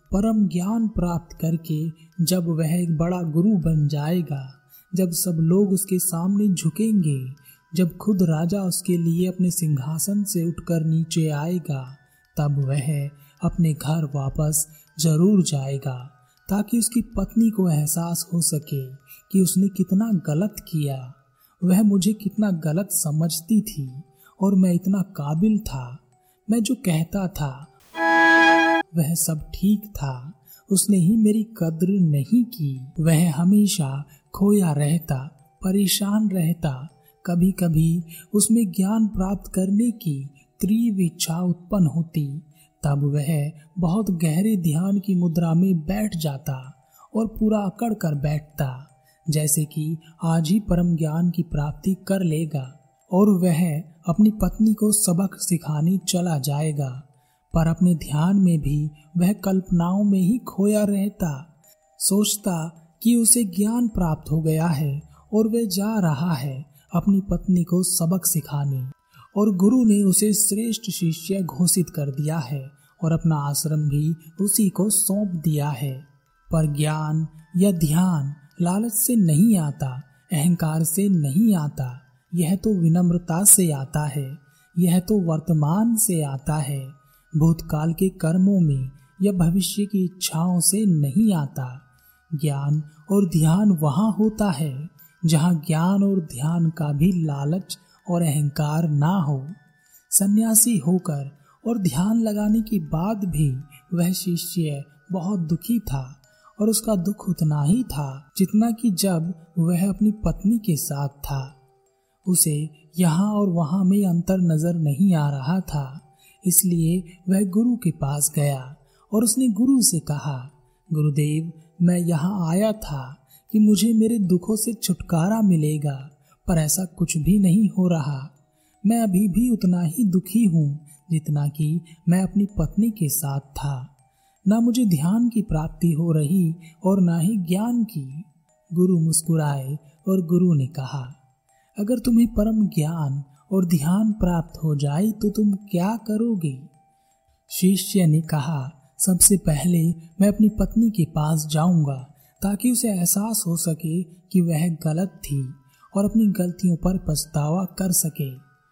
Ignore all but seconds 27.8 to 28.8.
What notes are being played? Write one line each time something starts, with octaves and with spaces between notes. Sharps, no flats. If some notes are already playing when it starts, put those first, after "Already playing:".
E4 G#5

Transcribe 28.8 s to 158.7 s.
वह सब ठीक था। उसने ही मेरी कद्र नहीं की। वह हमेशा खोया रहता, परेशान रहता। कभी कभी उसमें ज्ञान प्राप्त करने की तीव्र इच्छा उत्पन्न होती। तब वह बहुत गहरे ध्यान की मुद्रा में बैठ जाता और पूरा अकड़ कर बैठता, जैसे कि आज ही परम ज्ञान की प्राप्ति कर लेगा और वह अपनी पत्नी को सबक सिखाने चला जाएगा। पर अपने ध्यान में भी वह कल्पनाओं में ही खोया रहता, सोचता कि उसे ज्ञान प्राप्त हो गया है और वह जा रहा है अपनी पत्नी को सबक सिखाने। और गुरु ने उसे श्रेष्ठ शिष्य घोषित कर दिया है और अपना आश्रम भी उसी को सौंप दिया है। पर ज्ञान या ध्यान लालच से नहीं आता, अहंकार से नहीं आता, यह तो विनम्रता से आता है, यह तो वर्तमान से आता है। भूतकाल के कर्मों में या भविष्य की इच्छाओं से नहीं आता। ज्ञान और ध्यान वहाँ होता है, जहाँ ज्ञान और ध्यान का भी लालच और अहंकार ना हो। सन्यासी होकर और ध्यान लगाने के बाद भी वह शिष्य बहुत दुखी था और उसका दुख उतना ही था जितना कि जब वह अपनी पत्नी के साथ था। उसे यहाँ और वहाँ में अंतर नज़र नहीं आ रहा था। इसलिए वह गुरु के पास गया और उसने गुरु से कहा, गुरुदेव, मैं यहाँ आया था कि मुझे मेरे दुखों से छुटकारा मिलेगा, पर ऐसा कुछ भी नहीं हो रहा। मैं अभी भी उतना ही दुखी हूँ जितना कि मैं अपनी पत्नी के साथ था। न मुझे ध्यान की प्राप्ति हो रही और ना ही ज्ञान की। गुरु मुस्कुराए और गुरु ने कहा, अगर तुम्हें परम ज्ञान और ध्यान प्राप्त हो जाए तो तुम क्या करोगे? शिष्य ने कहा, सबसे पहले मैं अपनी पत्नी के पास जाऊँगा, ताकि उसे एहसास हो सके कि वह गलत थी और अपनी गलतियों पर पछतावा कर सके।